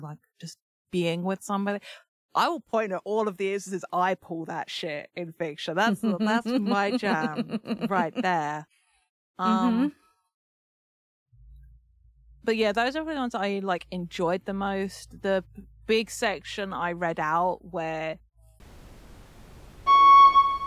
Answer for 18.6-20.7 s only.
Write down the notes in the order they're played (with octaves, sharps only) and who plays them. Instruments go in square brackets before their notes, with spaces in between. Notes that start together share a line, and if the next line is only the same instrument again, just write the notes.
[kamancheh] C#6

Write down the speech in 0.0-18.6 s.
like just being with somebody. I will point at all of the instances I pull that shit in fiction. That's that's my jam right there. Um but yeah, those are the ones I like enjoyed the most. The big section I read out where